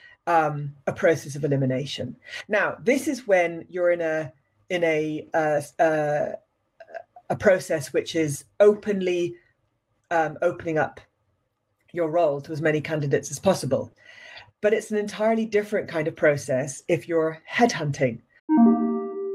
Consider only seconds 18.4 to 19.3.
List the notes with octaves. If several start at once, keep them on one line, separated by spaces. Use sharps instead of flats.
D#4
A#3
G4